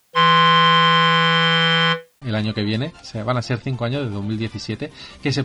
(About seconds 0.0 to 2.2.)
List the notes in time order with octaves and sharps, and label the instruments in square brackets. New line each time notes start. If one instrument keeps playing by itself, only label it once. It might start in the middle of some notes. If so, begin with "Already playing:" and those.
[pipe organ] E3 C6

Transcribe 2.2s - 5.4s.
el año que viene. se van a ser cinco años de 2017 que se